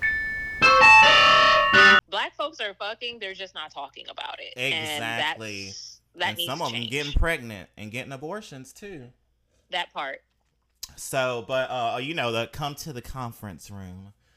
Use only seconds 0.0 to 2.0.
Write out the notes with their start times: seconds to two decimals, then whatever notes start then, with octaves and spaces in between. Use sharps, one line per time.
0.02 A6 C#7
0.62 C5 C#6 E6
0.81 A5 A#6
1.03 D5 D#5 A6 F7
1.74 G3 D#6 F#6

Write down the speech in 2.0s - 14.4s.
Black folks are fucking. They're just not talking about it. Exactly. And that and some of them getting pregnant and getting abortions too. that part. So, but uh, you know, the come to the conference room.